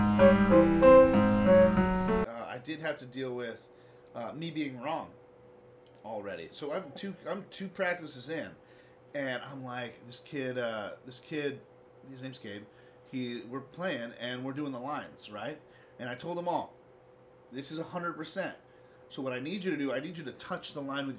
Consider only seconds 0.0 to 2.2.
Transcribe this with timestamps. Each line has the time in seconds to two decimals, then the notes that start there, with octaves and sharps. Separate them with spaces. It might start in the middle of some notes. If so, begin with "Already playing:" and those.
Already playing: G#2
0.19 G3 C#5
0.51 E3 C5
0.82 C4 C5
1.14 G#2
1.46 F#3 C#5
1.77 F#3
2.08 A3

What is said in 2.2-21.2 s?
Uh, I did have to deal with uh, me being wrong already. So I'm two I'm two practices in, and I'm like, this kid, uh, this kid, his name's Gabe. He we're playing and we're doing the lines right, and I told them all, this is hundred percent. So what I need you to do, I need you to touch the line with